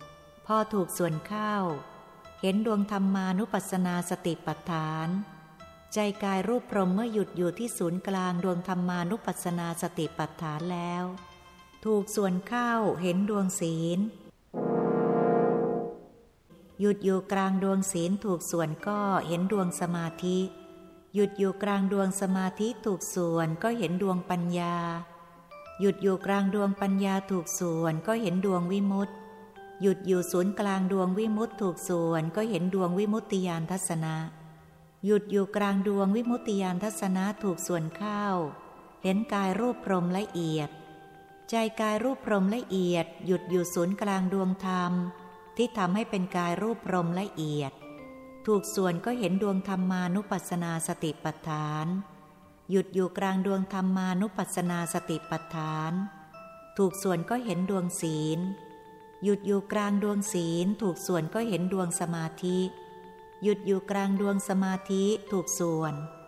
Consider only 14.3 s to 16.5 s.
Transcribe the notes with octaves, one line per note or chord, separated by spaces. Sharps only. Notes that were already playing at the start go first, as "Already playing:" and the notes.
D3 E3 F3 G#3 A#3 B3